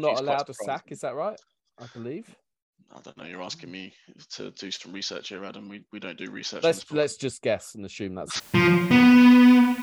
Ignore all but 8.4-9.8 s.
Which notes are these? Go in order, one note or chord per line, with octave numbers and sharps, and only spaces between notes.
F3
B3